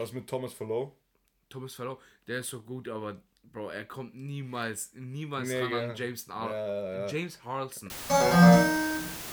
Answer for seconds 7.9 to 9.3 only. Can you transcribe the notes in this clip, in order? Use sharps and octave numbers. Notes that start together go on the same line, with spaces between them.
C#4
B2
F3
A#2
D#4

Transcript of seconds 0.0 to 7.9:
Was mit Thomas Fallow? Thomas Farrow, der ist so gut, aber Bro, er kommt niemals, niemals nee, ran ja. an James, Ar ja, ja, James Harrelson.